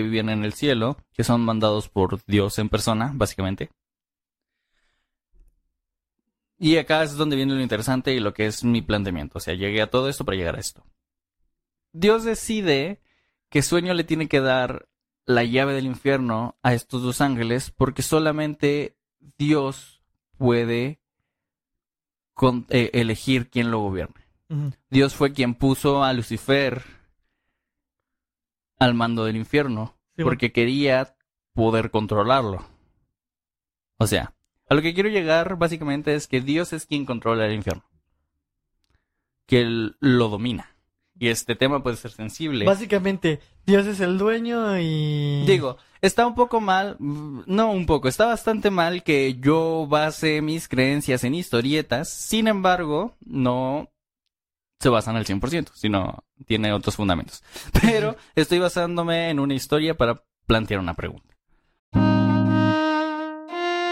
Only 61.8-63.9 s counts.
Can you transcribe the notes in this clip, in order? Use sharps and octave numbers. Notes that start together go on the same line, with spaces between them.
A2 G3 C4 D#4
D#4
F4